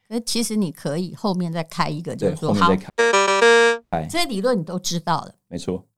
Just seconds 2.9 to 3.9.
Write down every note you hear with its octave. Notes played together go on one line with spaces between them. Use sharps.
A#3
G3
G3
A#3